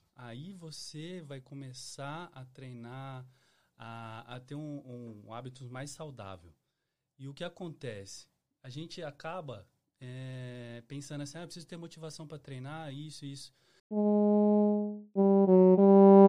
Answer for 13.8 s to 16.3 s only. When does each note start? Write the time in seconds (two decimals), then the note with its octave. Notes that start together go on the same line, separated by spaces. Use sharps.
13.93 G#3
15.17 G3
15.47 F#3
15.78 G3